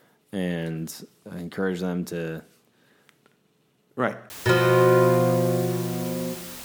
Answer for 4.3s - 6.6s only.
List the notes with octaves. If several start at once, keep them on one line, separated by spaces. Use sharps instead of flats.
B2 F3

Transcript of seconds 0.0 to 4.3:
and encourage them to Right.